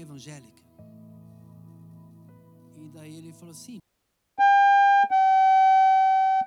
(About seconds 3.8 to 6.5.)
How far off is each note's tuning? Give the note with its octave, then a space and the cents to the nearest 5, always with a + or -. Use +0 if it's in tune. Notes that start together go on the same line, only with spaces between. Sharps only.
G5 +35
G5 -40